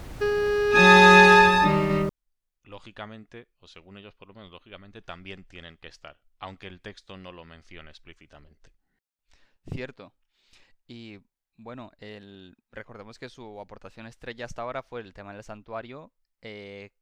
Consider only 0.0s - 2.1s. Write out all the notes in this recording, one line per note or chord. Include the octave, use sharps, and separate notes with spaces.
G#4
F#3 G#5 A5 D#6
D#3 G3 D#4